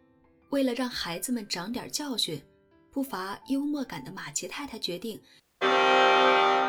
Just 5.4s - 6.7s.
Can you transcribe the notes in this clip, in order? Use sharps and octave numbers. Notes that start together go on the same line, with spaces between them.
D#3 F3 G3 C4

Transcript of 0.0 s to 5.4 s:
为了让孩子们长点教训，不乏幽默感的马奇太太决定